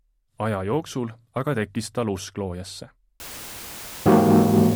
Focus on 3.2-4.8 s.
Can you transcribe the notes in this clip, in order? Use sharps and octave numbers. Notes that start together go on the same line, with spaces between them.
G#2 D#3 E3 A#3 F#4 G4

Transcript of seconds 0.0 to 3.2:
aja jooksul aga tekkis tal usk loojasse.